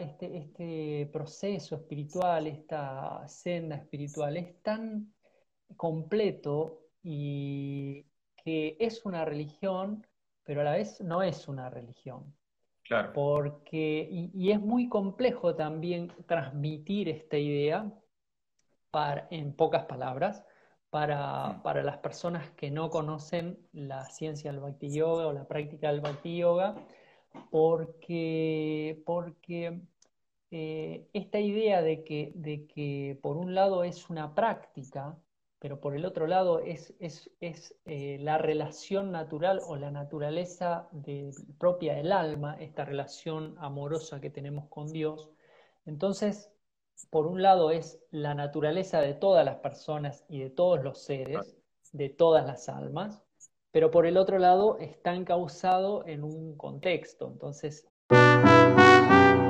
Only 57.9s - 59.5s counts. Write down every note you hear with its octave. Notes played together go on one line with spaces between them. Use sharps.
B2 D4
G2 E4
G2 F#4
F#2 G4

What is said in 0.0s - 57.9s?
este, este proceso espiritual, esta senda espiritual, es tan completo y que es una religión, pero a la vez no es una religión. Claro. Porque, y, es muy complejo también transmitir esta idea en pocas palabras, para, para, las personas que no conocen la ciencia del Bhakti Yoga o la práctica del Bhakti Yoga, porque, porque eh, esta idea de que, de que por un lado es una práctica, pero por el otro lado es, es, es eh, la relación natural o la naturaleza de, propia del alma, esta relación amorosa que tenemos con Dios. Entonces, por un lado es la naturaleza de todas las personas y de todos los seres, de todas las almas, pero por el otro lado está encausado en un contexto, entonces